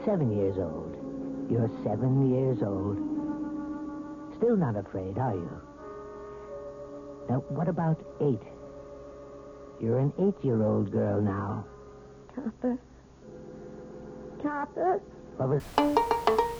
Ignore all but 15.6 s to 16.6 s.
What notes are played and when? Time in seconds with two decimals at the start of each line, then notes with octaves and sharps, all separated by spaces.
15.78 D4
15.97 A#4
16.11 A#4
16.27 A3
16.38 A#4